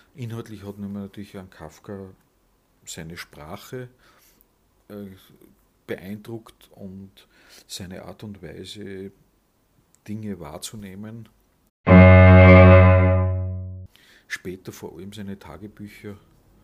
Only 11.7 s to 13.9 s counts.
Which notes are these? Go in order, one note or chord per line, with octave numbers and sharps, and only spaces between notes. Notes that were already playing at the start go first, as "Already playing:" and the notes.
F#2